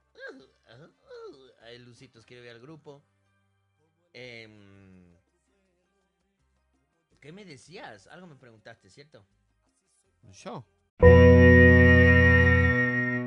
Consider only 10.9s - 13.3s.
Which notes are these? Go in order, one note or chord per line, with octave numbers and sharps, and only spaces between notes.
F2 B2 B4 A#6